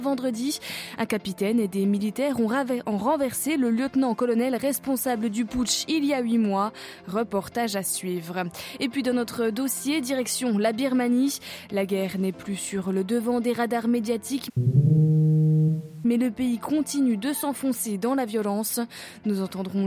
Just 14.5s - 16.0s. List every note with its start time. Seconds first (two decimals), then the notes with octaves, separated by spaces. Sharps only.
14.56 B2
14.66 C3
14.76 D3
14.86 D#3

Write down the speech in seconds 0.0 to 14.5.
vendredi, un capitaine et des militaires ont renversé le lieutenant-colonel responsable du putsch il y a huit mois. Reportage à suivre. Et puis dans notre dossier, direction la Birmanie. La guerre n'est plus sur le devant des radars médiatiques,